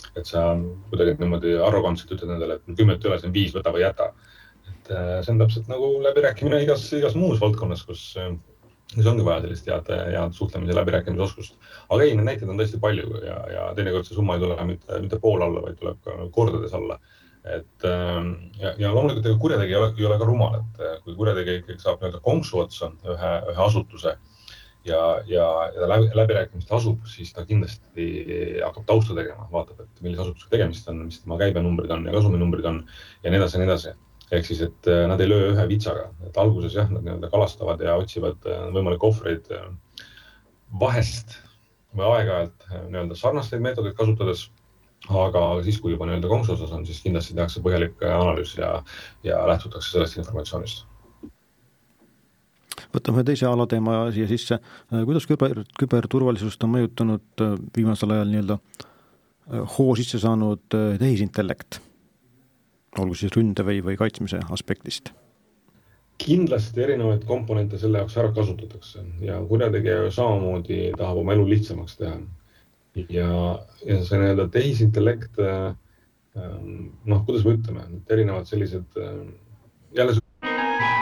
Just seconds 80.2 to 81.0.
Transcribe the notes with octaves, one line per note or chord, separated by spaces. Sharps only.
B3 C4 D#4 A#4
A#4 G#5
A#2 G4 G#5 B5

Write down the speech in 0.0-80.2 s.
et sa kuidagi niimoodi arrogantselt ütled nendele, et kümmet ei ole, see on viis, võta või jäta. et äh, see on täpselt nagu läbirääkimine igas, igas muus valdkonnas, kus, kus ongi vaja sellist head, head suhtlemise ja läbirääkimisoskust. aga ei, neid näiteid on tõesti palju ja, ja teinekord see summa ei tule mitte, mitte pool alla, vaid tuleb ka kordades alla et ähm, ja, ja loomulikult ega kurjategija ei ole, ei ole ka rumal, et äh, kui kurjategija ikkagi saab nii-öelda konksu otsa ühe, ühe asutuse ja, ja, ja läbi, läbirääkimiste asub, siis ta kindlasti hakkab tausta tegema, vaatab, et millise asutusega tegemist on, mis tema käibenumbrid on ja kasuminumbrid on ja nii edasi ja nii edasi. ehk siis, et äh, nad ei löö ühe vitsaga, et alguses jah, nad nii-öelda kalastavad ja otsivad äh, võimalikke ohvreid vahest või aeg-ajalt nii-öelda sarnaseid meetodeid kasutades aga siis, kui juba nii-öelda konksu osas on, siis kindlasti tehakse põhjalik analüüs ja, ja lähtutakse sellest informatsioonist võtame ühe teise alateema siia sisse, äh, kuidas küber, küberturvalisust on mõjutanud äh, viimasel ajal nii-öelda äh, hoo sisse saanud tehisintellekt, olgu siis ründe või, või kaitsmise aspektist? kindlasti erinevaid komponente selle jaoks ära kasutatakse ja kurjategija samamoodi tahab oma elu lihtsamaks teha. Ja, ja see nii-öelda tehisintellekt, noh, kuidas me ütleme, et erinevad sellised jälle,